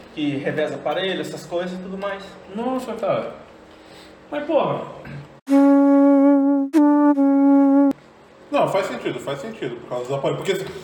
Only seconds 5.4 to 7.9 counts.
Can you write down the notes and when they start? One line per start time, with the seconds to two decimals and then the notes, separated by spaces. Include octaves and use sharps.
5.49 C#4
6.74 E4
6.78 D4
7.16 C#4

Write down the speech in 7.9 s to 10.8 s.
Não, faz sentido, faz sentido por causa dos aparelhos. Porque se-